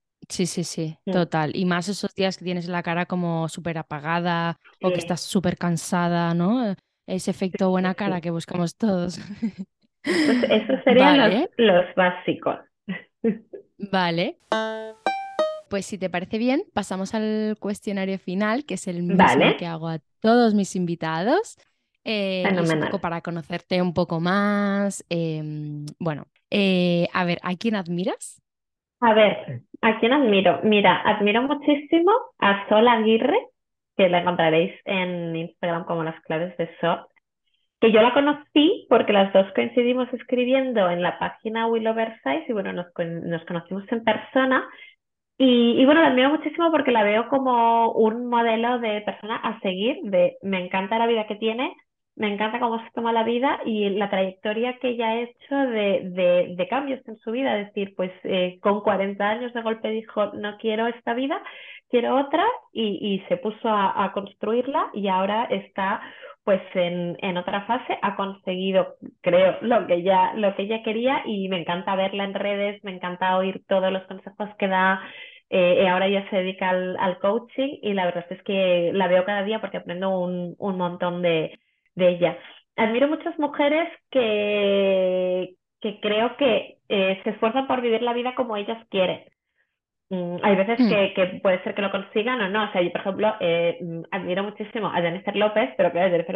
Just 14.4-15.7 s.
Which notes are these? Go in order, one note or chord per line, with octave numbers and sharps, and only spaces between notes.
A3
G5
D#5